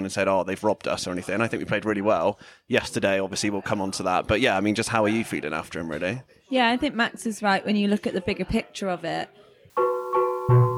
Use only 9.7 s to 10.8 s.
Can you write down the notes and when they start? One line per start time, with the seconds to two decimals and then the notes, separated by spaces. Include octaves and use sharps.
9.77 F#4 B4 A5 C#6
10.13 F#4 B4 A5 C#6
10.49 B2 F#4 B4 A5 C#6